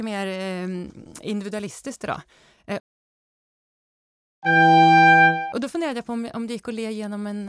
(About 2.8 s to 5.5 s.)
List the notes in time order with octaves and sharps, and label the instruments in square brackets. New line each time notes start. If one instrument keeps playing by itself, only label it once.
[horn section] E3 G5